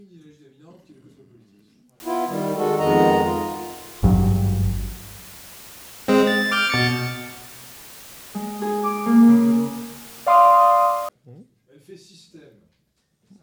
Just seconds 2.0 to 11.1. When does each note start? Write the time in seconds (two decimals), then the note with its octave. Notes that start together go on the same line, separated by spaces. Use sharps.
2.05 B3 E4 F4
2.28 D#3 G3
2.56 D#3 G#3 F#4 A4
2.79 F2 D#3 G#3 B3 D#5 A#5
3.22 F4
4.03 G#1 G2 F#3
6.08 G#3 C4
6.27 A6
6.51 D6 F6 G6
6.70 B2 A6 C#7
8.34 G#3
8.62 G#4
8.84 D6
9.06 A#3
9.28 C#3
10.26 D5 F5 C6 D6 D#6